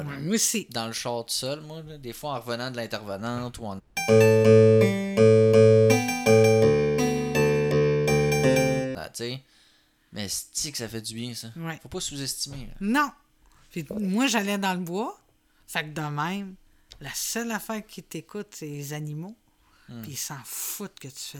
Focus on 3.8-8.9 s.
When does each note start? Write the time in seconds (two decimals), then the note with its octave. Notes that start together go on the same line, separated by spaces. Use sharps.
3.97 G5
4.09 A2
4.21 A5
4.45 A2
4.81 G3
5.17 A2
5.54 A2
5.90 B3 G5
6.08 G5
6.26 A2 G5
6.44 G5
6.62 D2
6.99 B3
7.35 D2 A5
7.71 D2
8.08 D2 G5
8.32 G5
8.44 C3
8.56 G5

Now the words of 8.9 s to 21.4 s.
a, tu sais. Mais c'est que ça fait du bien, ça. Ouais. Faut pas sous-estimer. Non. Puis moi, j'allais dans le bois. Fait que de même, la seule affaire qui t'écoute, c'est les animaux. Puis ils s'en foutent que tu fais